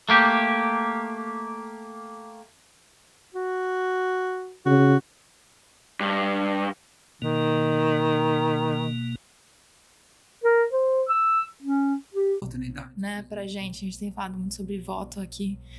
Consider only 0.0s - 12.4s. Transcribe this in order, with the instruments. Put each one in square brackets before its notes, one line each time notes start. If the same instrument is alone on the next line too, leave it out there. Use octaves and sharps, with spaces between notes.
[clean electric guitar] A3 A#3 G4
[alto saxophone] F#4
[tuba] C#3 [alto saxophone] F#4
[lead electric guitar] G2
[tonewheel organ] B2 A#3 [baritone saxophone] D#3
[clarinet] A#4
C5
E6
C#4
G4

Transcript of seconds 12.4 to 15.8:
Oportunidade. Né, pra gente. A gente tem falado muito sobre voto aqui.